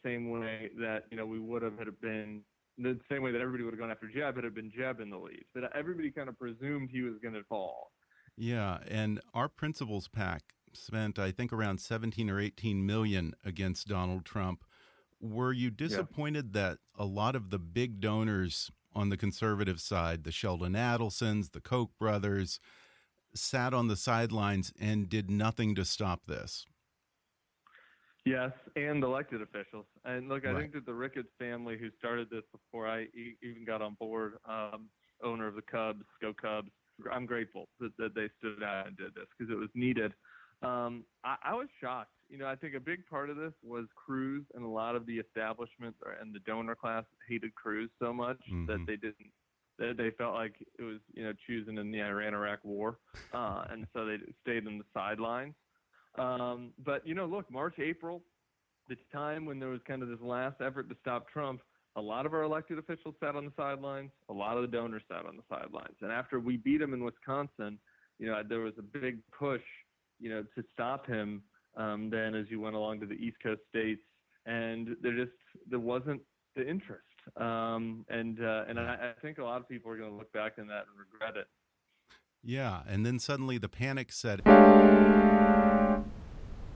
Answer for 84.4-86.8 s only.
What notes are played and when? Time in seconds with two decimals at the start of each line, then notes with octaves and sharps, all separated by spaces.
84.46 G#3 A3 D4 G4 C#5 F5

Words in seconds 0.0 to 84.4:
same way that you know we would have had been the same way that everybody would have gone after Jeb had it been Jeb in the lead. But everybody kind of presumed he was going to fall. Yeah, and our Principles PAC spent I think around 17 or 18 million against Donald Trump. Were you disappointed yeah. that a lot of the big donors on the conservative side, the Sheldon Adelsons, the Koch brothers, sat on the sidelines and did nothing to stop this? Yes, and elected officials. And look, I right. think that the Ricketts family, who started this before I even got on board, um, owner of the Cubs, Go Cubs, I'm grateful that, that they stood out and did this because it was needed. Um, I, I was shocked. You know, I think a big part of this was Cruz and a lot of the establishment and the donor class hated Cruz so much mm-hmm. that they didn't that they felt like it was you know choosing in the Iran-Iraq war, uh, and so they stayed on the sidelines. Um, but you know, look, March, April, the time when there was kind of this last effort to stop Trump, a lot of our elected officials sat on the sidelines. A lot of the donors sat on the sidelines. And after we beat him in Wisconsin, you know, there was a big push, you know, to stop him. Um, then as you went along to the East Coast states, and there just there wasn't the interest. Um, and uh, and I, I think a lot of people are going to look back on that and regret it. Yeah, and then suddenly the panic set